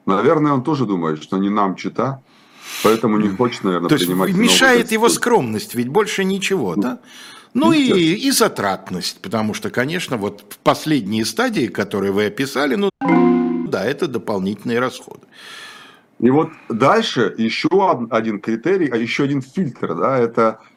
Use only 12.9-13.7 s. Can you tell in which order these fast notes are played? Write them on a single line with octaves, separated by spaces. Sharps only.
C#4 F3 E4 B3 F4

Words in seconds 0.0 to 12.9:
Наверное, он тоже думает, что не нам чита. Поэтому не хочет, наверное, То есть принимать мешает его скромность, ведь больше ничего, да? Ну и, и затратность, потому что, конечно, вот в последние стадии, которые вы описали, ну